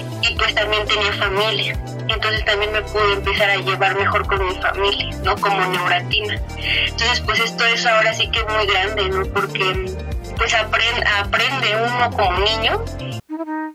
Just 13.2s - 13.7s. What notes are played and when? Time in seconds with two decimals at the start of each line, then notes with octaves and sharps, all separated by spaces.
13.29 D#4
13.38 E4
13.46 D#4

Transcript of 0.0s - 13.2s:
Y pues también tenía familia. Entonces también me pude empezar a llevar mejor con mi familia, ¿no? Como neuratina. Entonces pues esto es ahora sí que es muy grande, ¿no? Porque pues aprende, aprende uno como niño,